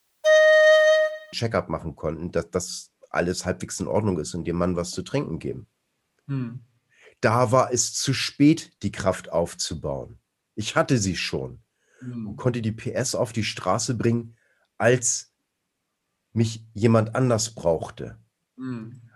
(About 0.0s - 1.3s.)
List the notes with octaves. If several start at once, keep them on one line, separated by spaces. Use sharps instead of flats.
D#5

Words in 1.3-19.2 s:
Checkup machen konnten, dass das alles halbwegs in Ordnung ist und dem Mann was zu trinken geben. Hm. Da war es zu spät, die Kraft aufzubauen. Ich hatte sie schon hm. und konnte die PS auf die Straße bringen, als mich jemand anders brauchte. Hm.